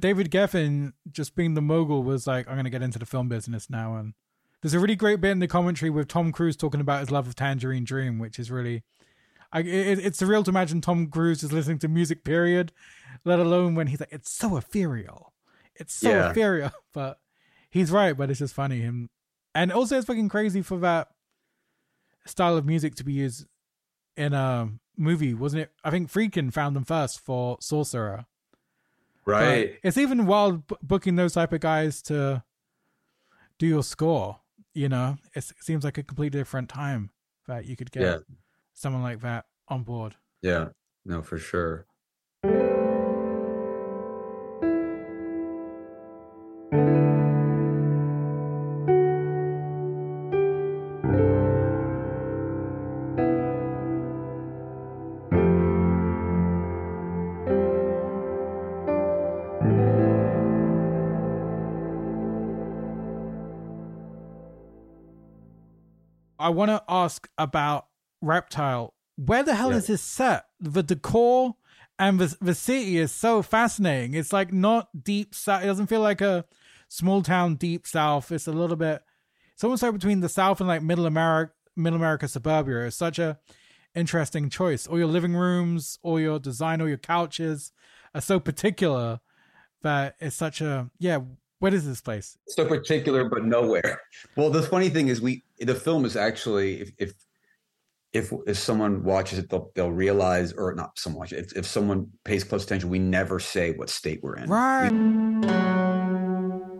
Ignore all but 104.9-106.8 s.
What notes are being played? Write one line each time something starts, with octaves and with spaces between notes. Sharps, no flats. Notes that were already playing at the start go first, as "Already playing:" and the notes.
Already playing: A3
G3
F#3